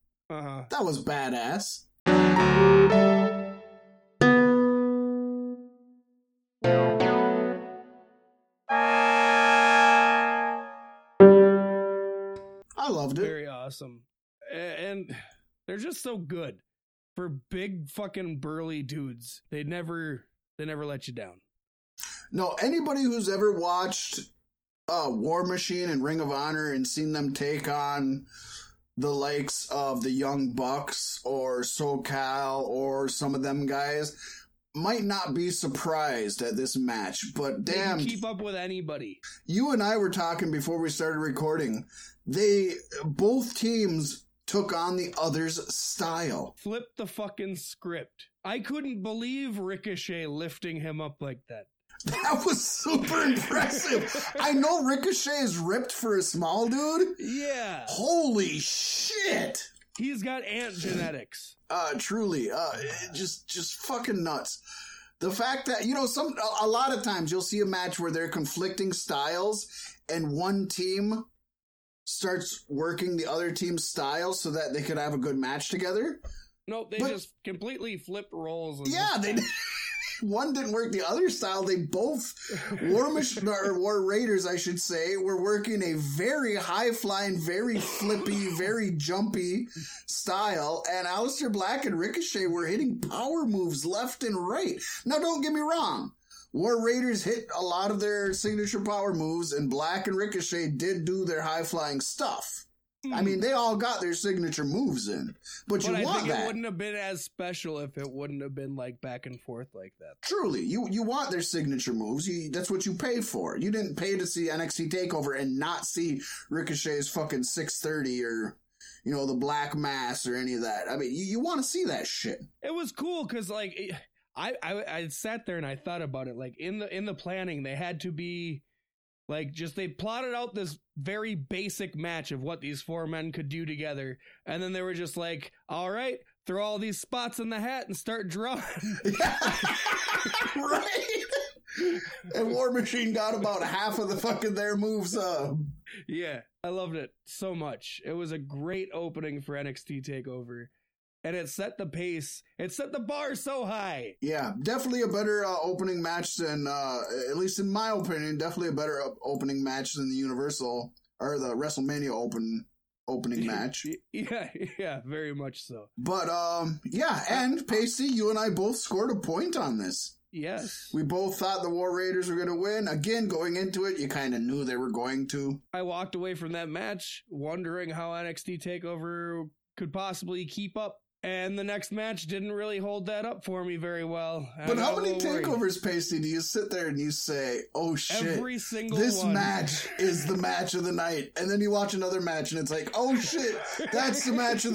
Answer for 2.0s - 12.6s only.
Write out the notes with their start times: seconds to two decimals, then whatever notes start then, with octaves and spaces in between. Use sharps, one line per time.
2.06 E2 F#3 D4
2.36 D2 F#3 A#5
2.55 G4
2.90 G3 A4 E5
4.21 B3
6.64 B2 F3 A3
7.00 F#3 B3
8.71 A#3 C#5 D#5 G#5 A5
11.20 G3